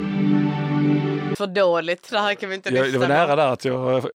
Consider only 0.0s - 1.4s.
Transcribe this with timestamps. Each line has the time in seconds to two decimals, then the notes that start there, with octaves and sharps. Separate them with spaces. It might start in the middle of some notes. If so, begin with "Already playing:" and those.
Already playing: E2 D3 G3 D4 G4 A4
0.20 F#4